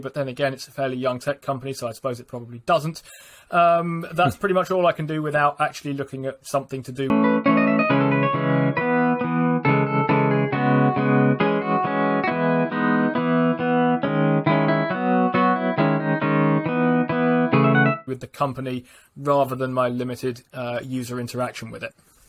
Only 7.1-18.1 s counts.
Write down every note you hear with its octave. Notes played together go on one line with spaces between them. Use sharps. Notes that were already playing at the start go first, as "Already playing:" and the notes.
Already playing: E3 A3 C#4
B4
E3 A3 C#4 C#5
D#5
E5
D#5
C#3 E3 G#3 C#4 B4
A4
B4
C#5
C#3 E3 G#3 C#4
E3 B3 B4
E3 B3
C#3 E3 G#3 A4
A4
C#3 E3 G#3 A4
G#4
C#3 G#3 B3 F#4
C#3 G#3 B3
E3 G#3 C#4 G#4
F#4
E3 G#3 C#4
F#4
E3 G#3 B3 E4
E3 G#3 B3 D#4
E3 B3 E4
E3 B3
D#3 G#3 C#4
D#3 G#3 C#4 E4
E4
F#3 B3 F#4
F#3 B3 F#4
E4
D#3 G#3 C#4 E4
D#4
D#3 G#3 C#4 D#4
E3 B3
E3 B3 E4
C#3 E3 A3 G#4
E5
F#5
E5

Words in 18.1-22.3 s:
with the company rather than my limited uh, user interaction with it.